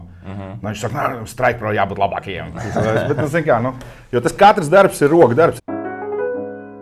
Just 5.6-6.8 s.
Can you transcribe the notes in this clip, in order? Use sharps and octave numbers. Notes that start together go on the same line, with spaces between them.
G#2 G#3 C#4 E4
F#4
G#4
G#4
B4
G#2 G#3 C#4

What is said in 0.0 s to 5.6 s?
Uh -huh. nu, viņš saka, ka strāikprā jābūt labākajiem. Bet, nu, kā, nu, jo tas katrs darbs ir roka darbs.